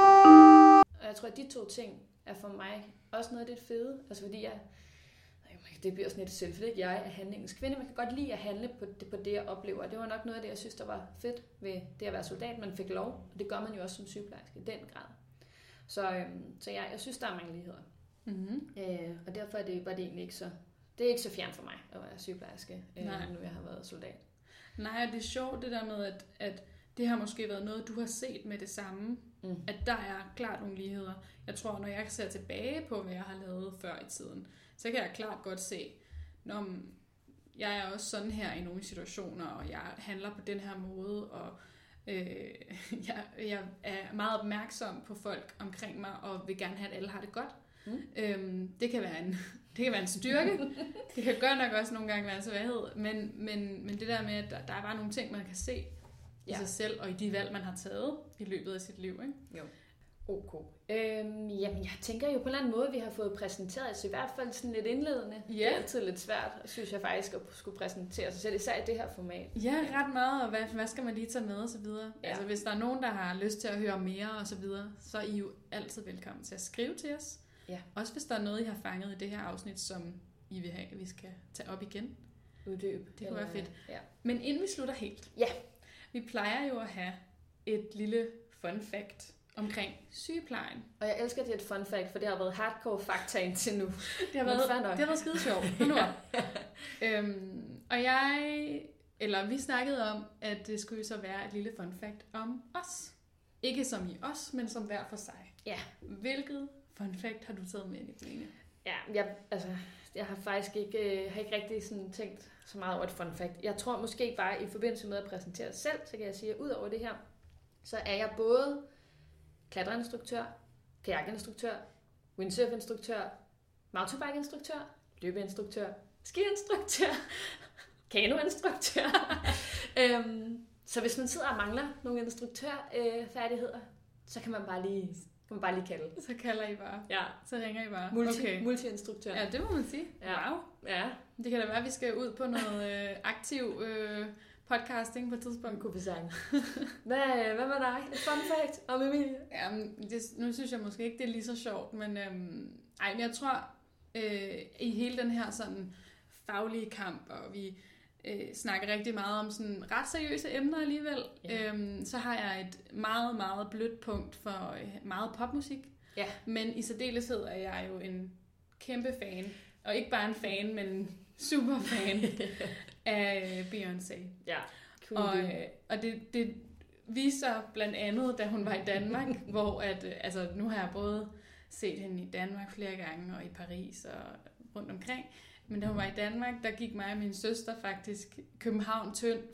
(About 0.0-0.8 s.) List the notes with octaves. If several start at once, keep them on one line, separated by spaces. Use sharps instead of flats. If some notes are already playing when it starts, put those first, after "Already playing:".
Already playing: G4
D#4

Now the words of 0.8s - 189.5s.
Og jeg tror, at de to ting er for mig også noget af det fede. Altså fordi jeg, det bliver sådan lidt selvfølgelig, jeg er handlingens kvinde. Man kan godt lide at handle på det, på det, jeg oplever. Det var nok noget af det, jeg synes, der var fedt ved det at være soldat. Man fik lov, og det gør man jo også som sygeplejerske i den grad. Så, øhm, så ja, jeg synes, der er mange ligheder. Mm-hmm. Øh, og derfor er det, var det egentlig ikke så, det er ikke så fjern for mig at være sygeplejerske, øh, nu jeg har været soldat. Nej, det er sjovt det der med, at, at det har måske været noget, du har set med det samme. Mm. At der er klart nogle ligheder. Jeg tror, når jeg ser tilbage på, hvad jeg har lavet før i tiden, så kan jeg klart godt se, når jeg er også sådan her i nogle situationer, og jeg handler på den her måde, og øh, jeg, jeg er meget opmærksom på folk omkring mig, og vil gerne have, at alle har det godt. Mm. Øhm, det, kan være en, det kan være en styrke. det kan godt nok også nogle gange være en svaghed. Men, men, men det der med, at der, der er bare nogle ting, man kan se ja. i sig selv, og i de valg, man har taget i løbet af sit liv. Ikke? Jo. Ok. Øhm, jamen, jeg tænker jo på en eller anden måde, at vi har fået præsenteret, altså i hvert fald sådan lidt indledende. Ja. Det er altid lidt svært, synes jeg faktisk, at skulle præsentere sig selv, især i det her format. Ja, ret meget, og hvad, hvad skal man lige tage med og så videre. Ja. Altså, hvis der er nogen, der har lyst til at høre mere og så videre, så er I jo altid velkommen til at skrive til os. Ja. Også hvis der er noget, I har fanget i det her afsnit, som I vil have, at vi skal tage op igen. Uddyb. Det kunne være fedt. Ja. Men inden vi slutter helt. Ja. Vi plejer jo at have et lille fun fact omkring sygeplejen. Og jeg elsker det et fun fact, for det har været hardcore fakta indtil nu. Det har været, det har været skide sjovt. Nu øhm, og jeg, eller vi snakkede om, at det skulle så være et lille fun fact om os. Ikke som i os, men som hver for sig. Ja. Hvilket fun fact har du taget med, Nicoline? Ja, jeg, altså, jeg har faktisk ikke, øh, har ikke rigtig sådan tænkt så meget over et fun fact. Jeg tror måske bare i forbindelse med at præsentere os selv, så kan jeg sige, at ud over det her, så er jeg både klatreinstruktør, kajakinstruktør, windsurfinstruktør, mountainbikeinstruktør, løbeinstruktør, skiinstruktør, kanoinstruktør. øhm, så hvis man sidder og mangler nogle instruktørfærdigheder, øh, så kan man bare lige kan man bare lige kalde. Så kalder I bare. Ja. Så ringer I bare. Multi, okay. Multi-instruktør. Ja, det må man sige. Ja. Wow. Ja. Det kan da være, at vi skal ud på noget øh, aktiv øh, podcasting på et tidspunkt. Kunne vi sige. hvad, hvad med dig? Et fun fact om Emilie? Jamen, det, nu synes jeg måske ikke, det er lige så sjovt, men, øhm, ej, men jeg tror, øh, i hele den her sådan faglige kamp, og vi øh, snakker rigtig meget om sådan ret seriøse emner alligevel, ja. øhm, så har jeg et meget, meget blødt punkt for øh, meget popmusik. Ja. Men i særdeleshed er jeg jo en kæmpe fan, og ikke bare en fan, men en super fan af Beyoncé. Ja. Cool. Og, øh, og det, det viser blandt andet, da hun var i Danmark, hvor at, øh, altså, nu har jeg både set hende i Danmark flere gange, og i Paris og rundt omkring. Men da hun var i Danmark, der gik mig og min søster faktisk København tynd